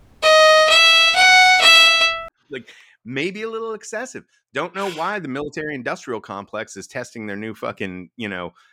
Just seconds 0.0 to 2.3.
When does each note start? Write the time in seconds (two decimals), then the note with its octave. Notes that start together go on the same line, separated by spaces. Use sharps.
0.23 D#5
0.69 E5
1.15 F#5
1.61 E5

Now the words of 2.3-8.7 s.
like maybe a little excessive. Don't know why the military industrial complex is testing their new fucking you know.